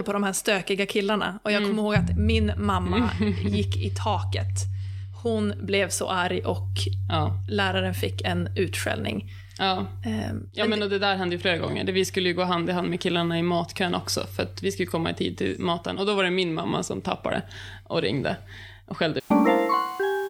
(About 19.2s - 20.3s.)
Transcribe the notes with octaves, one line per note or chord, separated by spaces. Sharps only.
G3 A3 A#3 C#4 D4 D5
E4 A#4 C5 F5 A5
F#5 C6 C#6
G4 G#5